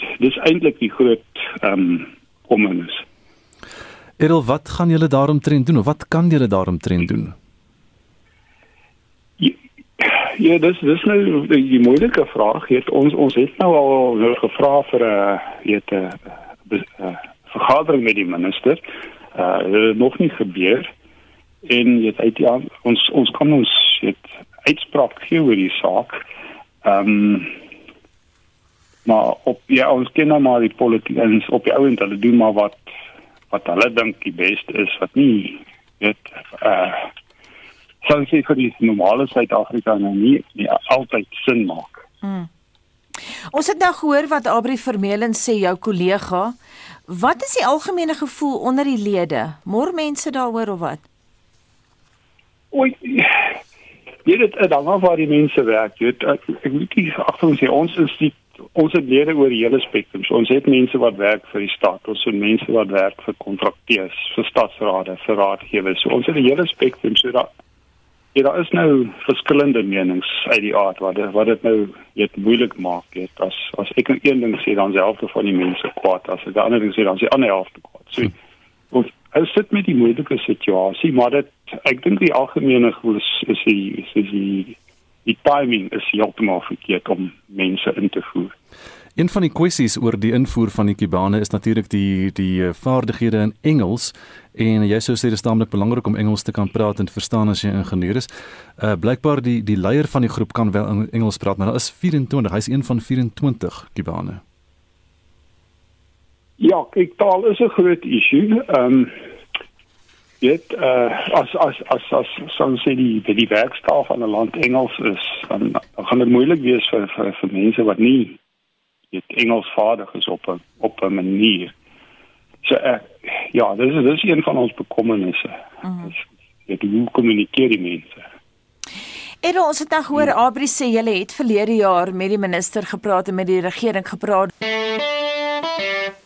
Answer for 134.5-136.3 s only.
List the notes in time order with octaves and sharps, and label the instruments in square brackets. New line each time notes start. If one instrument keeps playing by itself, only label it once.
[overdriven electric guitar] A3
D4
E4
G3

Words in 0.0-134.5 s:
dis eintlik die groot ehm um, kommernis. Errol, wat gaan julle daaromtrent doen of wat kan julle daaromtrent doen? Ja, ja dis dis nou die moeilike vraag. Het ons ons het nou al nou gevra vir 'n weet 'n vergadering met die minister. Uh nog nie gebeur en jy weet ja, ons ons kan ons weet uitspraak gee oor die saak. Ehm um, maar op ja ons ken nou maar die politiek en op die ouend hulle doen maar wat wat hulle dink die beste is wat nie weet eh uh, sou sê vir die normale Suid-Afrika nou nie, nie altyd sin maak. Hmm. Ons het nou gehoor wat Abri Vermeulen sê jou kollega. Wat is die algemene gevoel onder die lede? Môre mense daaroor of wat? Oei jy dit dan maar waar die mense werk jy weet ek weet nie agter ons sê ons is die ons het lede oor die hele spektrum. So ons het mense wat werk vir die staat, ons het mense wat werk vir kontrakteurs, vir stadsrade, vir raadgewers. So ons het 'n hele spektrum. So daar ja, daar is nou verskillende menings uit die aard wat wat dit nou net moeilik maak het. As as ek een ding sê dan selfde van die mense kwaad, as ek 'n ander ding sê dan sê ander helfte kwaad. So hm. ons ons sit met die moeilike situasie, maar dit ek dink die algemene gevoel is is die is die, die timing is heeltemal verkeerd om mense in te voer. Een van die kwessies oor die invoer van die Kubane is natuurlik die die eh, vaardighede in Engels en jy sou sê dit is taamlik belangrik om Engels te kan praat en te verstaan as jy ingenieur is. Uh blykbaar die die leier van die groep kan wel Engels praat, maar daar is 24, hy's een van 24 Kubane. Ja, kyk taal is 'n groot issue. Ehm um, dit uh as as as as son sê die die werkstaal van 'n land Engels is dan, dan gaan dit moeilik wees vir vir, vir mense wat nie dit Engels vaardig is op 'n op 'n manier. So uh, ja, dis dis een van ons bekommernisse. Uh -huh. Dit hoe kommunikeer die mense? Ero, ons het nou gehoor hmm. Abri sê julle het verlede jaar met die minister gepraat en met die regering gepraat